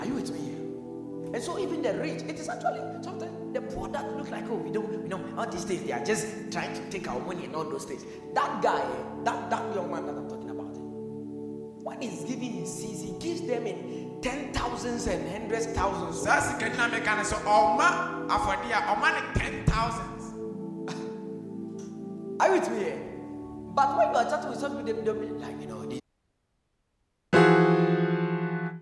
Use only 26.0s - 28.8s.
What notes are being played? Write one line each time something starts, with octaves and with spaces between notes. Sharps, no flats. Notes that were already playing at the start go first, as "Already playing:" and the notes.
E3 F3 F#4 G#4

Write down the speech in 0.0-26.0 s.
Are you with me here? And so even the rich, it is actually sometimes the poor that look like oh we don't you know all these things they are just trying to take our money and all those things. That guy, that that young man that I'm talking about, when he's giving his seeds, he gives them in ten thousands and hundreds thousands. saa sika no na meka no sɛ ɔma afɔdeɛ a ɔma ne ten thousands Are you with me here? But when you are chatting with some people, they, they'll be like, you know, they,